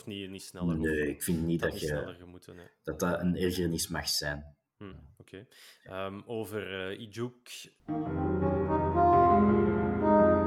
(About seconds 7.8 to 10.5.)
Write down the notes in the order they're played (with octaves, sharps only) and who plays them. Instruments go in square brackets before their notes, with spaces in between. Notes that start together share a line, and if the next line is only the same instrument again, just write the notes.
[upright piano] D#3 [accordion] A#3
[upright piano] F1
[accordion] C4
[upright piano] F#3
[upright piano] D#2 [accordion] C#4
[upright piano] D#3
[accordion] D#4
[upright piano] F1
[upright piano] F3 [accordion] F4
[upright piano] C2
G#3
A#2
F3
C2
[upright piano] G#3 [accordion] D#4
[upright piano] F2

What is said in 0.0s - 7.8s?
niet, niet sneller. Nee, ik vind niet dat, dat je, gemoeten, nee. dat dat een ergernis mag zijn. Hm, Oké. Okay. Um, over uh, Ijuk,